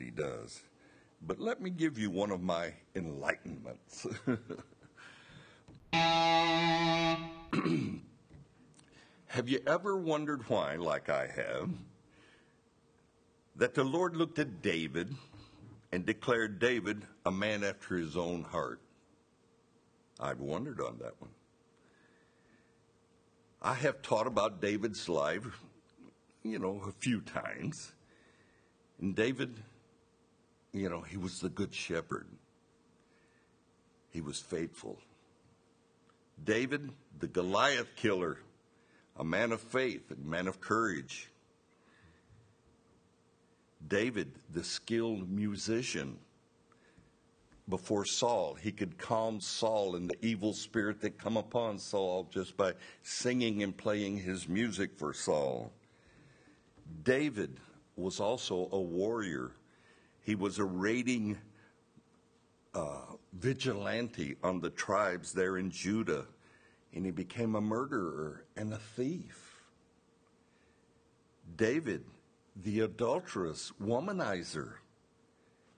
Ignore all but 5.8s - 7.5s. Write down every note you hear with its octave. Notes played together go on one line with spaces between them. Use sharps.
E3